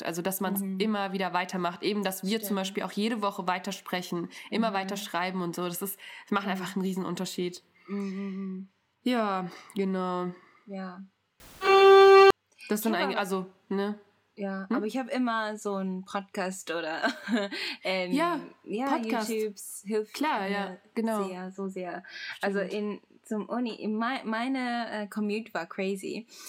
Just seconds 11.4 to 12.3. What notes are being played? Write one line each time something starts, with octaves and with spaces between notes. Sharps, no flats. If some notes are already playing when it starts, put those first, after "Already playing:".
G4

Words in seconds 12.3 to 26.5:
Das dann eigentlich, also, ne? Ja, hm? aber ich habe immer so einen Podcast oder ähm, ja, ja Podcast. YouTubes hilft Klar, ja, genau. sehr, so sehr. Stimmt. Also in zum Uni, in mein, meine äh, Commute war crazy,